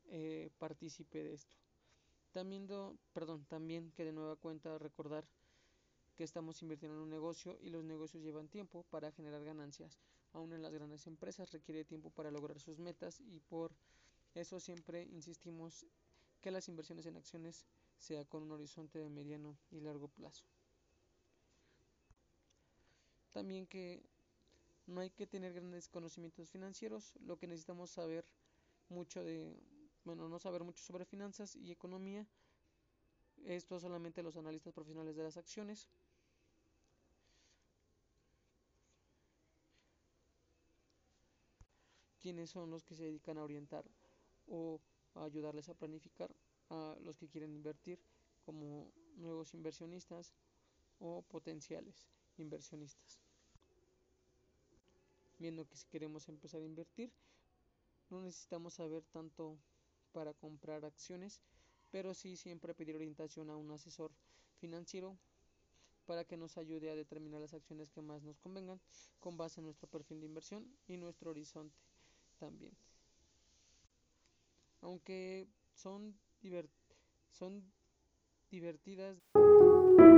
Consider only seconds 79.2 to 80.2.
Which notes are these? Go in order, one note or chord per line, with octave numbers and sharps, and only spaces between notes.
G#4
F#4
E4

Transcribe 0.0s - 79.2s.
eh, partícipe de esto. También, perdón, también que de nueva cuenta recordar que estamos invirtiendo en un negocio y los negocios llevan tiempo para generar ganancias. Aún en las grandes empresas requiere tiempo para lograr sus metas y por eso siempre insistimos que las inversiones en acciones sea con un horizonte de mediano y largo plazo. También que no hay que tener grandes conocimientos financieros, lo que necesitamos saber mucho de, bueno, no saber mucho sobre finanzas y economía. Esto solamente los analistas profesionales de las acciones. quienes son los que se dedican a orientar o a ayudarles a planificar a los que quieren invertir como nuevos inversionistas o potenciales inversionistas. Viendo que si queremos empezar a invertir, no necesitamos saber tanto para comprar acciones, pero sí siempre pedir orientación a un asesor financiero para que nos ayude a determinar las acciones que más nos convengan con base en nuestro perfil de inversión y nuestro horizonte también aunque son, divertidas